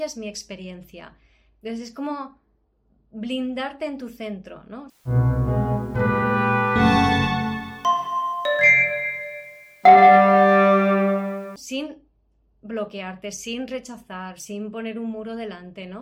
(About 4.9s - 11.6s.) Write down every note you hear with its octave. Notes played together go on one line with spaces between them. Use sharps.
C2 B2
B2 G#3
A#2 G#3 G4 A4 B4
F1 F#2 C#3 A3 F#5 A5 C#6
F5 C6
D5
G#6 C7 D7
G3 F#5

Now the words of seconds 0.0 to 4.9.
es mi experiencia. Entonces es como blindarte en tu centro, ¿no?